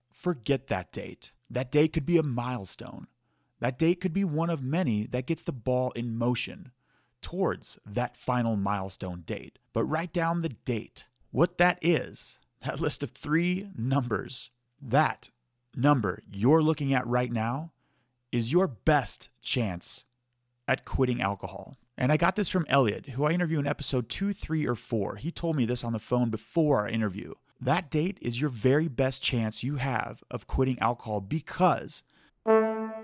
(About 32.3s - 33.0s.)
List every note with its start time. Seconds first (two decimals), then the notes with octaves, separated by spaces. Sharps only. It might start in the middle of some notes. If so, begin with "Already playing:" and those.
32.47 A3